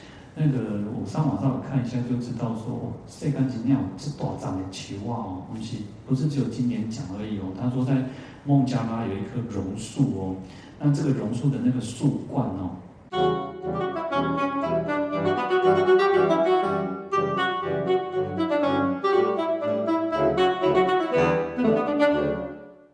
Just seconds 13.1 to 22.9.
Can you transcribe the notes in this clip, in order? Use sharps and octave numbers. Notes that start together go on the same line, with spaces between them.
E2 C#3 G3 F#4
E2 C#3 G3 F#4
G4
F#4
E4
E2 B2 G3 C#4
C#4
E2 B2 G3 E4
D4
G2 E3 G3 D4
F#4
B3
F#4
G2 E3 G3 F#4
F#4
F#4
G4
F#2 E3 G3 F#4
E4
F#4
F#2 E3 G3
F#2 C#3 E3 G3 G4
F#4
F#2 C#3 E3 G3 G4
F#4
G2 D3 F#3 F#4
F#4
E4
D4
G2 D3 F#3 C#4
G4
A2 G3 F#4
E4
A2 G3 D4
E4
D2 C#3 F#3 E4
F#4
D2 C#3 F#3 E4
F#4
F#4
E4
E2 D3 G3 B3
B3
E2 D3 G3 A3
B3
D4
D4
D2 C#3 F#3 D4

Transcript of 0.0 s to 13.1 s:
那个我上网上看一下就知道说，哦，世间真了这大张的树哇哦，不是不是只有今年讲而已哦，他说在孟加拉有一棵榕树哦。那这个榕树的那个树冠哦，